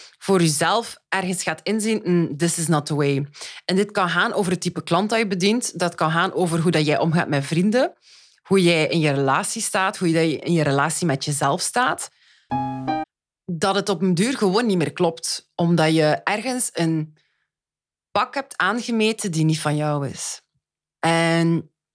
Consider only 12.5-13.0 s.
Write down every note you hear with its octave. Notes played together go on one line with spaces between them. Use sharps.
C3 G#5
D#4 G5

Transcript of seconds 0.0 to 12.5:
voor jezelf ergens gaat inzien, mm, this is not the way. En dit kan gaan over het type klant dat je bedient. Dat kan gaan over hoe dat jij omgaat met vrienden. Hoe jij in je relatie staat. Hoe je in je relatie met jezelf staat.